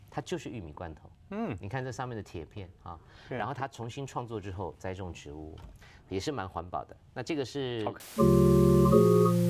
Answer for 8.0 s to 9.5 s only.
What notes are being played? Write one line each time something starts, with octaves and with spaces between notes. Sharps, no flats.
D2 C#3 F#3 F4 G4
A#2 F3 F#4 G#4